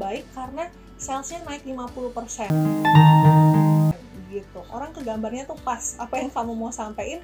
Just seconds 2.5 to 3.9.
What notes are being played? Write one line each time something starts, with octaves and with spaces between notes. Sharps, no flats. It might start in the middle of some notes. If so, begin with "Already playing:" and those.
Already playing: D#3 C4
G#3
A5
D#3 A#5
D#3
G#3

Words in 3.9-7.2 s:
gitu orang kegambarnya tuh pas apa yang kamu mau sampaikan